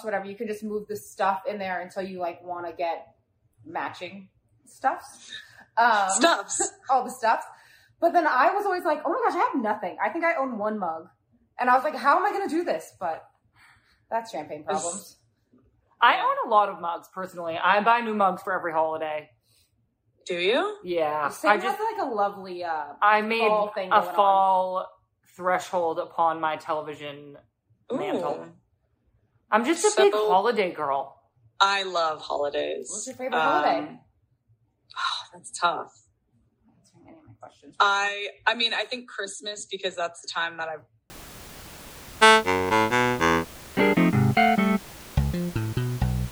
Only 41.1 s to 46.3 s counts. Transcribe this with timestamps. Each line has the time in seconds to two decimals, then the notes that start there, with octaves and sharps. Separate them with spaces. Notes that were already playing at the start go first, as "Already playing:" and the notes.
42.22 A3
42.46 F#2
42.70 A2
42.91 B2
43.20 E2
43.77 G3 A#3 C#4 D4 G#4 A#4
43.97 F3 A3 C4 D#4
44.13 G#2 C3
44.37 A3 F5 F#5
44.58 G3 A3 A4
45.17 C#2
45.33 F3
45.55 A2
45.77 B2
46.01 B1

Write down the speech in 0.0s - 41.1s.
or whatever, you can just move the stuff in there until you like want to get matching stuffs, um, Stuffs. all the stuff. But then I was always like, "Oh my gosh, I have nothing. I think I own one mug," and I was like, "How am I going to do this?" But that's champagne problems. I Yeah. own a lot of mugs personally. I buy new mugs for every holiday. Do you? Yeah. Sam I just has like a lovely. uh I made fall thing a going on. fall threshold upon my television mantle. I'm just a big holiday girl. I love holidays. What's your favorite holiday? That's tough. Answering any of my questions. I I mean I think Christmas because that's the time that I've